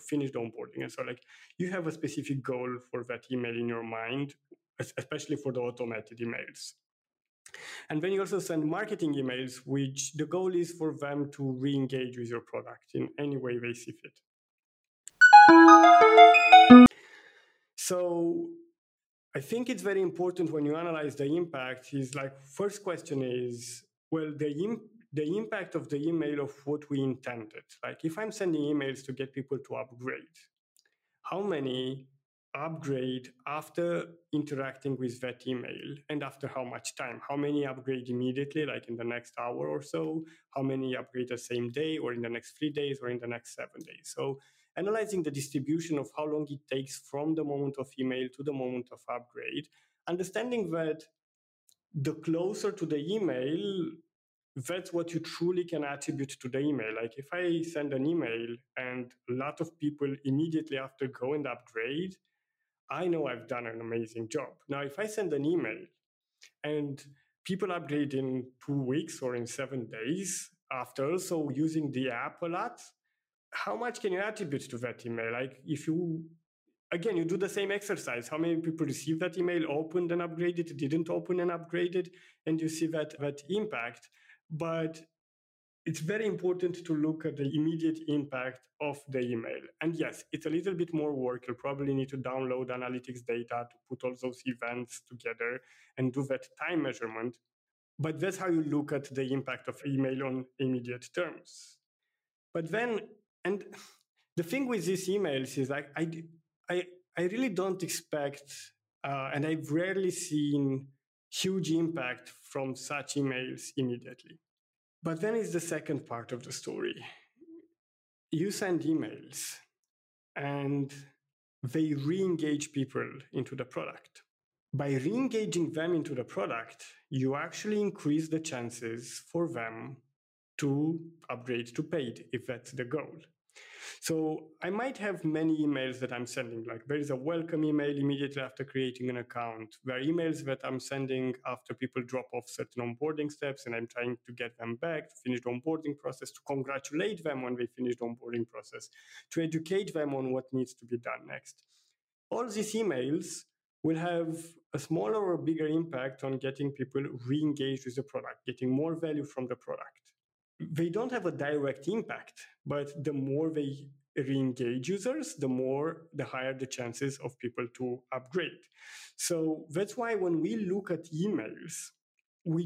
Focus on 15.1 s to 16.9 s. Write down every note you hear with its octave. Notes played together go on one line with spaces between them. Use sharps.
F#6
G#5
E4
D#6
F5
A4
F5
D#7
F#5
B3